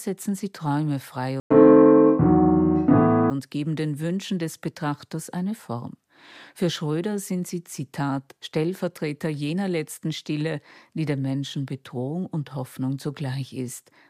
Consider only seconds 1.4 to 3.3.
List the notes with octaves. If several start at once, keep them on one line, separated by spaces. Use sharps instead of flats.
D#3 A3 C4
E2 D#3 F#3
A2 E3 B3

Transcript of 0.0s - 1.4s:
setzen sie Träume frei